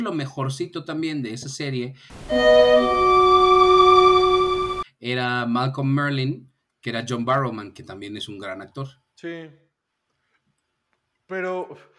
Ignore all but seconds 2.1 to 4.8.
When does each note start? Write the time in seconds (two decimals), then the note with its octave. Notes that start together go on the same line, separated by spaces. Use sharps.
2.32 B3 D#5
2.81 F#4 D6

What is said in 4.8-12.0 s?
era Malcolm Merlin, que era John Barrowman, que también es un gran actor. Sí. Pero